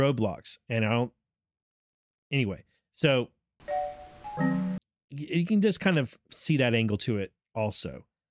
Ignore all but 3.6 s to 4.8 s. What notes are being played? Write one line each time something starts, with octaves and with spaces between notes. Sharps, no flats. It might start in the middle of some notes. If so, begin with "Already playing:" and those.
D5 F#5
G#5
D#3 F#3 C4